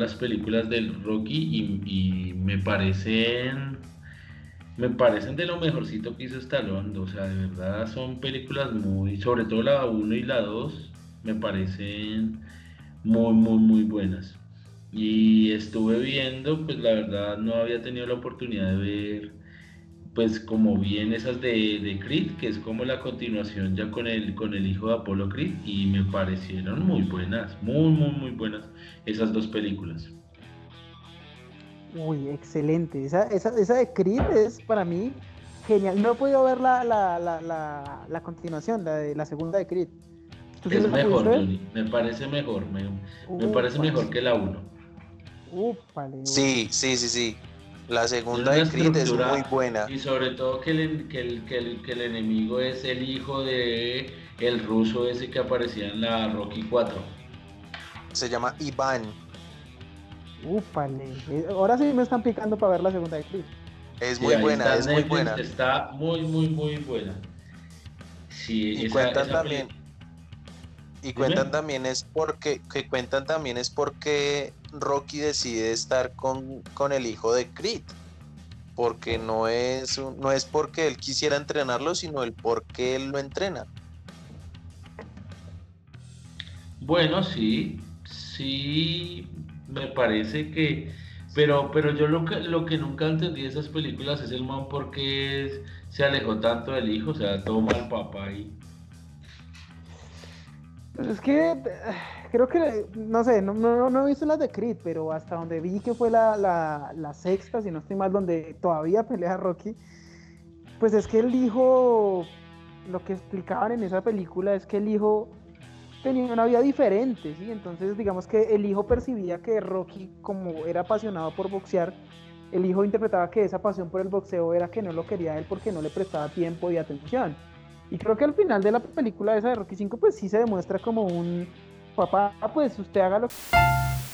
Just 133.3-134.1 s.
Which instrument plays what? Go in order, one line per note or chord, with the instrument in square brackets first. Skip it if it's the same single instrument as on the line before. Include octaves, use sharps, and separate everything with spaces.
[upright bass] C2 G#2 [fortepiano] F5 A5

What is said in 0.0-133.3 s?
las películas del Rocky y, me parecen me parecen de lo mejorcito que hizo Stallone, o sea, de verdad son películas muy, sobre todo la 1 y la 2, me parecen muy, muy, muy buenas. Y estuve viendo, pues la verdad no había tenido la oportunidad de ver, pues como bien esas de, de Creed, que es como la continuación ya con el, con el hijo de Apolo Creed, y me parecieron muy buenas, muy, muy, muy buenas esas dos películas. Uy, excelente. Esa, esa, esa de Creed es para mí genial. No he podido ver la, la, la, la, continuación, la, de, la segunda de Creed. Es mejor, Me parece mejor. Me, me parece mejor que la 1. Sí, sí, sí, sí. La segunda de Creed es muy buena. Y sobre todo que el, que, el, que, el, que el enemigo es el hijo de el ruso ese que aparecía en la Rocky 4. Se llama Iván. Úpale. Eh, ahora sí me están picando para ver la segunda de Creed. Es muy buena, es muy buena. Está muy, muy, muy buena. Sí, y cuentan también. Y cuentan también es porque, que cuentan también es porque Rocky decide estar con, el hijo de Creed. Porque no es, no es porque él quisiera entrenarlo, sino el por qué él lo entrena. Bueno, sí, sí, me parece que, pero, pero yo lo que, lo que nunca entendí de esas películas es el man porque se alejó tanto del hijo, o sea, toma al papá y es que creo que, no sé, no, no, he visto las de Creed, pero hasta donde vi que fue la, la, sexta, si no estoy mal, donde todavía pelea Rocky, pues es que el hijo, lo que explicaban en esa película es que el hijo tenía una vida diferente, ¿sí? Entonces digamos que el hijo percibía que Rocky, como era apasionado por boxear, el hijo interpretaba que esa pasión por el boxeo era que no lo quería él porque no le prestaba tiempo y atención. Y creo que al final de la película esa de Rocky 5 pues sí se demuestra como un papá, pues usted haga lo